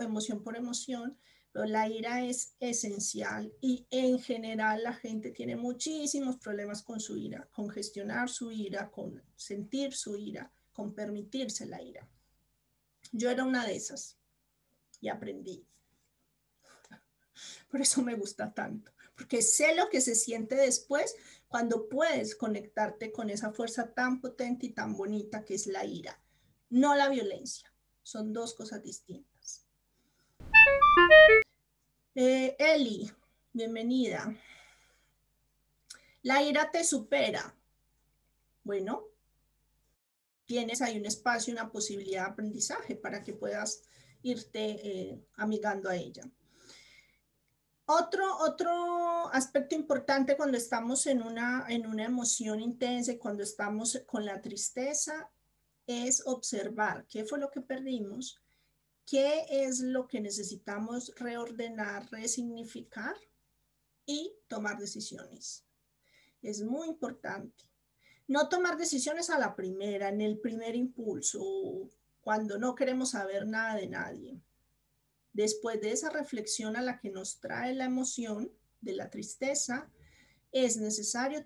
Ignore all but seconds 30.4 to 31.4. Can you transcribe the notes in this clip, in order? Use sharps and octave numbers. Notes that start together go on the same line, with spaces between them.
A5
C#5
D6
F4
D#5
A4